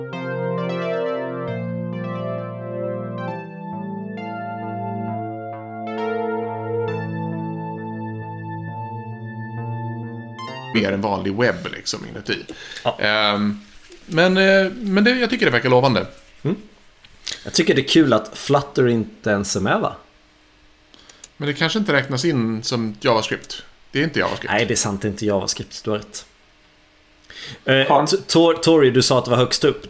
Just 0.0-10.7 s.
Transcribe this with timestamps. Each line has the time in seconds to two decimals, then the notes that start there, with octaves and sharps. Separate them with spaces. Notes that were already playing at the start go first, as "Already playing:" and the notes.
Already playing: C3 A#4
0.13 F3 C5
0.58 C3 D5
0.69 E5
0.82 D5
0.93 E5
1.02 F3 D5
1.48 A#2 C5
1.92 G3 D5
2.04 E5
2.15 D5
2.37 A#2 D5
2.83 G3
3.18 G5
3.27 E3 A5
3.72 A2
4.17 A2 F5
4.62 A2
5.08 A2
5.53 A2
5.87 A4
5.97 A2 A#4
6.42 A2
6.88 E3 A5
7.32 E3
7.77 E3
8.22 A2
8.67 A#2
9.12 A#2
9.57 A#2
10.03 A#2
10.39 C6
10.47 C3 A#5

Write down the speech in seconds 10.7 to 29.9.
mer en vanlig webb liksom inuti. Ja. Um, men men det, jag tycker det verkar lovande. Mm. Jag tycker det är kul att Flutter inte ens är med va? Men det kanske inte räknas in som JavaScript. Det är inte JavaScript. Nej, det är sant. Det är inte JavaScript. Du har rätt. Eh, Tori, du sa att det var högst upp.